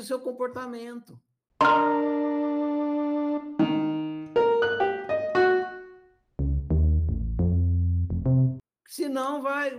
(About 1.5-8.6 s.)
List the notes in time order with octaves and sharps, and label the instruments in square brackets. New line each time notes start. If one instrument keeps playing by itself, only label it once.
[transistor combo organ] D4 [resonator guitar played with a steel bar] A#4 D#5 A#5 [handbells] C6 F6
[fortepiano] D#3
A#4
F#6
G4
D#5
F#4
[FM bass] C#2
D#2
A1
F2
F1
C3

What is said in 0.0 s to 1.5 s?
seu comportamento.